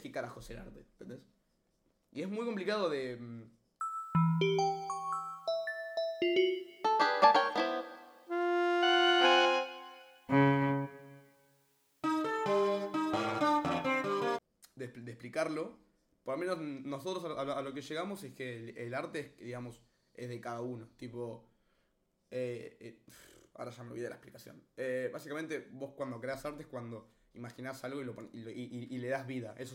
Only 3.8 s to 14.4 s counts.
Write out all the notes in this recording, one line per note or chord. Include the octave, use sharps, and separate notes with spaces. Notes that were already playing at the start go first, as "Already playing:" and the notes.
E6
E3
G4
G5
C#6
E6
E5
A6
E5
F4
F#4
A4
D4 G4 G#4 B4
A#3 D5 G#5 A5
A#4 C#5 G5
B3 E4 C5
F4
F#5
C4 G#5
C#3
D#4
A4
G3
D#4
G#2
D4
E2
C4
G3
A#3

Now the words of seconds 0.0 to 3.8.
¿qué carajo es el arte? ¿Entendés? Y es muy complicado de, mm,